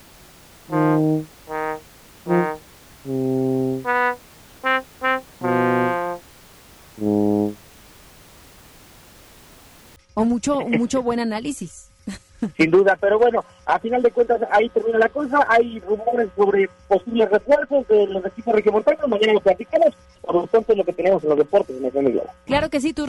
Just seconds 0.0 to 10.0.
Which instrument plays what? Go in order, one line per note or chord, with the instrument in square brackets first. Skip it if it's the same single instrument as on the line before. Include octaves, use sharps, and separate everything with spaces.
[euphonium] D#3 [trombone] F3
[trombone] D#3
[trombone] D#3 [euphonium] F3
[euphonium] C3
[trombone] B3
C4
C4
[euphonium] B2 [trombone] F3
[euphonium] G#2